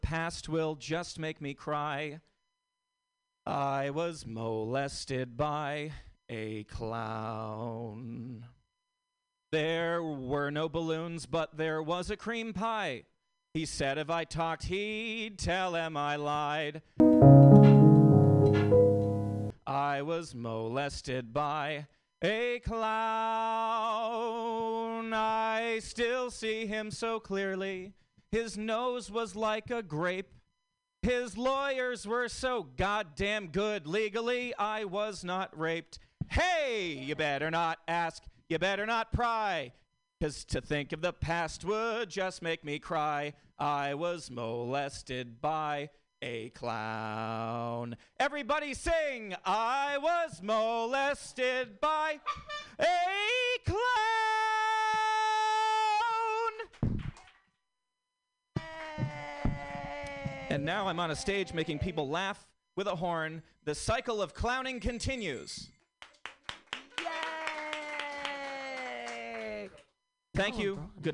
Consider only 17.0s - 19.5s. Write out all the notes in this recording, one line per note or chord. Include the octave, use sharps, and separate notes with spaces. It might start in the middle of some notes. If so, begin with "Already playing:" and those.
Already playing: B3 D#4
C#3
G#3
D#3
G#2
G#4
B4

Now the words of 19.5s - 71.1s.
I was molested by a clown. I still see him so clearly. His nose was like a grape. His lawyers were so goddamn good. Legally, I was not raped. Hey, you better not ask. You better not pry. Because to think of the past would just make me cry. I was molested by a clown. Everybody sing! I was molested by a clown! And now I'm on a stage making people laugh with a horn. The cycle of clowning continues. Yay! Thank you. Good